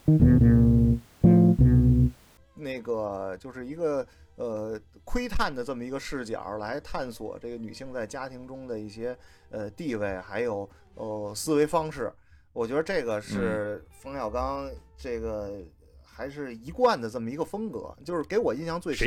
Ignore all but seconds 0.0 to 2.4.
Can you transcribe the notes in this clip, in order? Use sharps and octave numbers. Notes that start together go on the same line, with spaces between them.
D#3
E1 D#2 B2
C2 A#2
A2 F3
C2 B2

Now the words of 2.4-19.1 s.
那个就是一个呃窥探的这么一个视角来探索这个女性在家庭中的一些呃地位，还有呃思维方式。我觉得这个是冯小刚这个还是一贯的这么一个风格，就是给我印象最深。